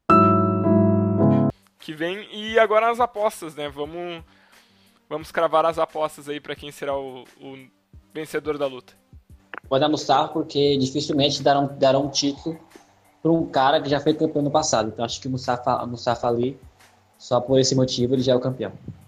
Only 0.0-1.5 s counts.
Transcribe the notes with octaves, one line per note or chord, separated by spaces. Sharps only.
G#2 F#3 E4 E6
G#2 F#3 E4
C#3 G#3 B3 E4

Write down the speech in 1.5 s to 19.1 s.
que vem. E agora as apostas, né? Vamos, vamos cravar as apostas aí para quem será o, o vencedor da luta pode Mustafa porque dificilmente darão, darão um título para um cara que já foi campeão no passado. Então acho que o Mustafa, Mustafa ali, só por esse motivo, ele já é o campeão.